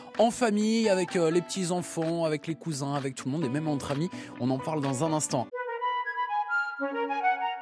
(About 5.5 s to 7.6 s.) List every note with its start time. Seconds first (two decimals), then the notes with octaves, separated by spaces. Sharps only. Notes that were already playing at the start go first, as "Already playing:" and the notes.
5.53 B4
5.67 A#4
5.80 B5
6.04 G#6
6.16 B5
6.29 G#5
6.49 F6
6.79 C#4
6.92 A#4
7.08 G#5
7.21 F#5
7.41 A#5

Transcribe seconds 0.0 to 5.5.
en famille, avec euh, les petits enfants, avec les cousins, avec tout le monde et même entre amis. On en parle dans un instant.